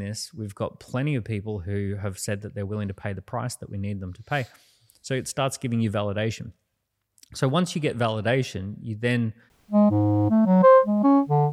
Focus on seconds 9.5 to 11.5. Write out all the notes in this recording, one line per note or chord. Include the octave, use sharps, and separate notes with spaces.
G#3
G#2
A3
F#3
C5
G#3
C#4
D3